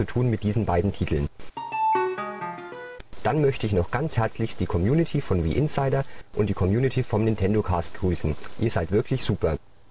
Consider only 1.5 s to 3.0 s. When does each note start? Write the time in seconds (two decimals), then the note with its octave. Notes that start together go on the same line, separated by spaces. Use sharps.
1.57 A#5
1.72 A5
1.95 F#4
2.18 G#3
2.41 F3
2.58 F4
2.72 B4